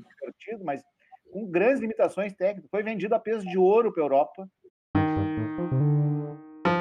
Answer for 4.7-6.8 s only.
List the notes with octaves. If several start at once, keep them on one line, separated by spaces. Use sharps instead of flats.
G2 D#3
G2
A2
F3
C3
D3
F3